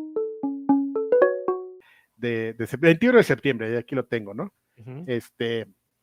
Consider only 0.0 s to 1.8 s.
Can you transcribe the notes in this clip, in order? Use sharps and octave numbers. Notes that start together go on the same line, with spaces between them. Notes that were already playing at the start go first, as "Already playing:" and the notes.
Already playing: D#4
A4
C#4
C#4
A4
B4
F#4 C#5
F#4